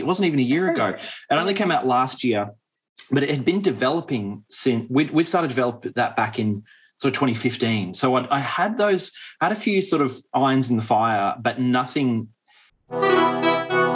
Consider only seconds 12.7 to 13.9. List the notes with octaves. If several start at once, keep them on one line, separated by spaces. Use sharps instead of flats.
C3 E3 B3
G4
F#4
E4
E4
C3 E3 B3 F#4